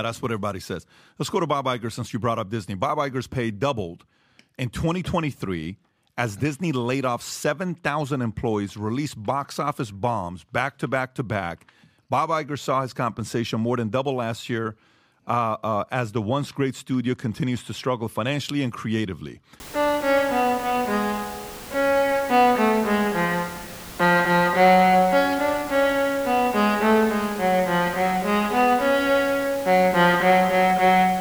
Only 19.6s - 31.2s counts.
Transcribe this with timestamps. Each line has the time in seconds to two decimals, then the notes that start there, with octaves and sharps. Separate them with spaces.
19.74 D4
20.03 C#4
20.32 B3
20.60 B3
20.88 G#3
21.73 C#4
22.30 B3
22.58 A3
22.86 G#3
23.14 F3
23.99 F3
24.27 F3
24.56 F#3
25.13 C#4
25.41 D4
25.70 C#4
26.26 B3
26.54 G#3
26.83 A3
27.11 G#3
27.39 F#3
27.67 F3
27.96 F#3
28.25 G#3
28.53 B3
28.81 C#4
29.66 F#3
29.94 F3
30.23 F#3
30.50 F#3
30.79 F#3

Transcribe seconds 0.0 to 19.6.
Yeah, that's what everybody says. Let's go to Bob Iger since you brought up Disney. Bob Iger's pay doubled in 2023 as Disney laid off 7,000 employees, released box office bombs back to back to back. Bob Iger saw his compensation more than double last year uh, uh, as the once great studio continues to struggle financially and creatively.